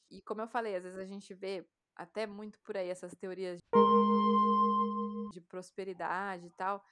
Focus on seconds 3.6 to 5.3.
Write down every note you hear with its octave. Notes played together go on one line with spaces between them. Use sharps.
G#3 A#4 C6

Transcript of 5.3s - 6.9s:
de prosperidade e tal.